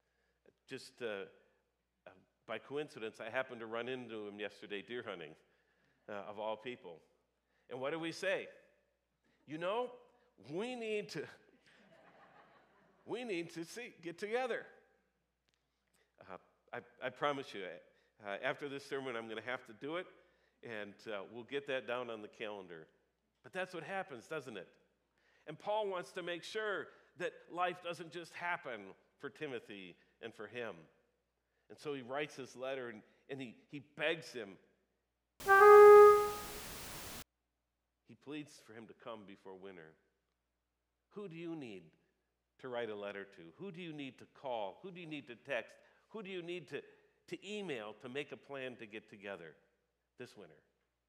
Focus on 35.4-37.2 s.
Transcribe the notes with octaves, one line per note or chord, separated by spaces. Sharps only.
G4
G#4